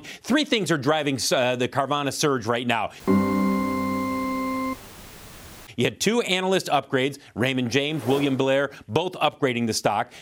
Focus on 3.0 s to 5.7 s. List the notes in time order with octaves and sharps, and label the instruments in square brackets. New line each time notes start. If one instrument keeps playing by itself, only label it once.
[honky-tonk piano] G2 [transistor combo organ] C4 C6